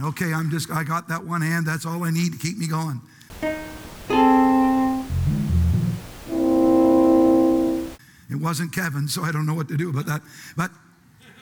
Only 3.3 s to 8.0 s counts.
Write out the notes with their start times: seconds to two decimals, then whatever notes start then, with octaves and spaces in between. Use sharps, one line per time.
3.43 D#4
4.10 C4 G#4 A4
5.10 F1
5.26 D3 E3 F#3 G#3
5.48 E2 B2 F3
5.72 A#2 D#3 F3 F#3
6.29 A#2 C4 E4